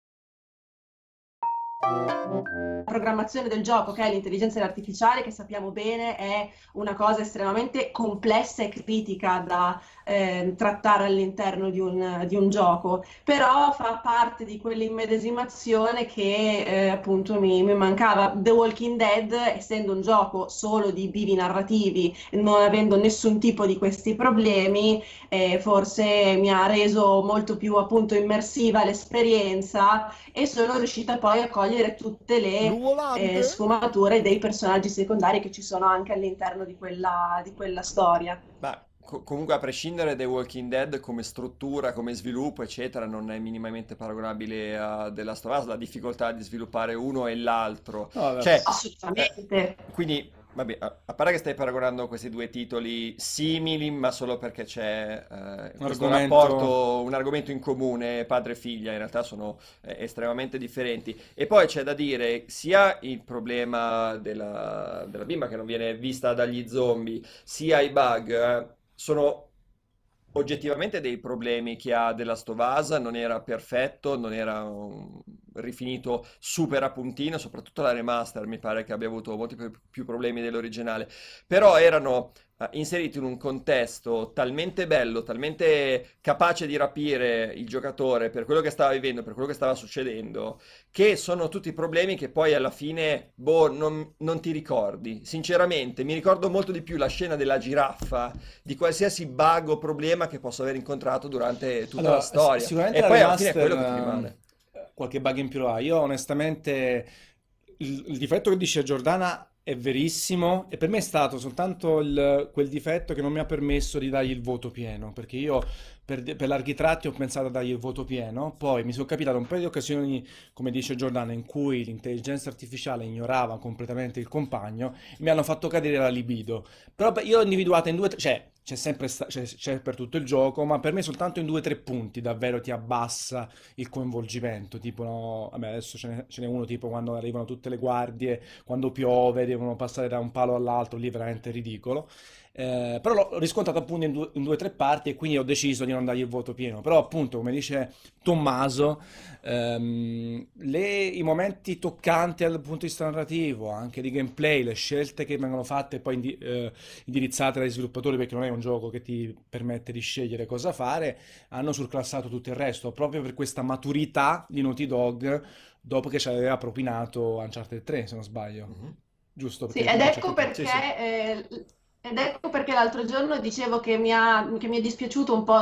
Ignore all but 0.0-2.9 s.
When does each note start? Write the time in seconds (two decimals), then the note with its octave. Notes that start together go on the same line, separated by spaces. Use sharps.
1.43 A#5
1.83 B2 F3 E5 G5 D6
2.08 D4 E4 F4 C5
2.25 C3 F#3 G3
2.46 F2 G6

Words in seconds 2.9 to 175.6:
programmazione del gioco, che è l'intelligenza artificiale, che sappiamo bene è una cosa estremamente complessa e critica da eh, trattare all'interno di un, di un gioco, però fa parte di quell'immedesimazione che eh, appunto mi, mi mancava. The Walking Dead, essendo un gioco solo di bivi narrativi, non avendo nessun tipo di questi problemi, eh, forse mi ha reso molto più appunto immersiva l'esperienza esperienza e sono riuscita poi a cogliere tutte le eh, sfumature dei personaggi secondari che ci sono anche all'interno di quella, di quella storia. Ma co- comunque, a prescindere dai Walking Dead come struttura, come sviluppo, eccetera, non è minimamente paragonabile a The Last of Us, la difficoltà di sviluppare uno e l'altro. No, Cioè, Assolutamente. eh, quindi, vabbè, a, a parte che stai paragonando questi due titoli simili, ma solo perché c'è eh, un questo argomento... rapporto, un argomento in comune, padre e figlia, in realtà sono eh, estremamente differenti. E poi c'è da dire sia il problema della, della bimba che non viene vista dagli zombie, sia i bug, eh, sono oggettivamente dei problemi che ha of Us, non era perfetto, non era um, rifinito super a puntino, soprattutto la remaster mi pare che abbia avuto molti più problemi dell'originale, però erano eh, inseriti in un contesto talmente bello, talmente capace di rapire il giocatore per quello che stava vivendo, per quello che stava succedendo, che sono tutti problemi che poi alla fine, boh, non, non ti ricordi. Sinceramente, mi ricordo molto di più la scena della giraffa di qualsiasi bug o problema che posso aver incontrato durante tutta Allora, la storia. sic- sicuramente E la poi alla fine è remaster quello che ti rimane. ehm, qualche bug in più lo ha. Io onestamente il, il difetto che dice Giordana è verissimo e per me è stato soltanto il- quel difetto che non mi ha permesso di dargli il voto pieno, perché io per, per larghi tratti ho pensato a dargli il voto pieno, poi mi sono capitato un paio di occasioni, come dice Giordana, in cui l'intelligenza artificiale ignorava completamente il compagno mi hanno fatto cadere la libido. Però io l'ho individuata in due, cioè c'è sempre sta- c'è c'è per tutto il gioco, ma per me soltanto in due o tre punti davvero ti abbassa il coinvolgimento. Tipo, no, vabbè, adesso ce n'è ce n'è uno tipo quando arrivano tutte le guardie, quando piove, devono passare da un palo all'altro, lì è veramente ridicolo. Eh, però l'ho riscontrato appunto in due, in due o tre parti e quindi ho deciso di non dargli il voto pieno. Però appunto, come dice Tommaso, ehm, le- i momenti toccanti dal punto di vista narrativo, anche di gameplay, le scelte che vengono fatte e poi indi- eh, indirizzate dagli sviluppatori, perché non è un gioco che ti permette di scegliere cosa fare, hanno surclassato tutto il resto, proprio per questa maturità di Naughty Dog dopo che ci aveva propinato Uncharted 3, se non sbaglio. Mhm. Giusto? Sì, Perché ed ecco 3, sì, sì. perché, eh, ed ecco perché l'altro giorno dicevo che mi ha, che mi è dispiaciuto un po'